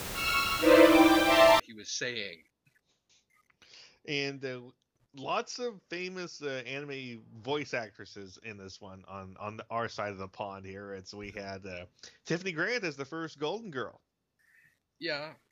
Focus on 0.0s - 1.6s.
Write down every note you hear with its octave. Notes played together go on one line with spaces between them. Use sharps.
C#6 E6 F6
D#4 E4 B4 C5 D5
G5 D6
E5 A5 A#5 C6 D6